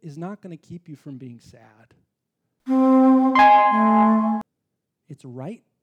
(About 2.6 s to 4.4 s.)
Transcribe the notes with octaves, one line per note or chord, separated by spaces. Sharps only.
C4
D#5 G#5 C6
A3